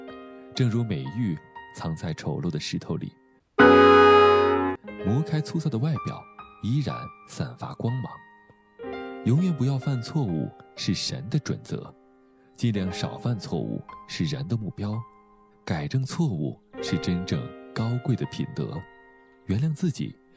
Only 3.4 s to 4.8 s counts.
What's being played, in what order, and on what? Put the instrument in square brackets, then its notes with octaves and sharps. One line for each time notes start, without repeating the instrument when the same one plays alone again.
[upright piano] F#2 B3 F#6 [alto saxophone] G#4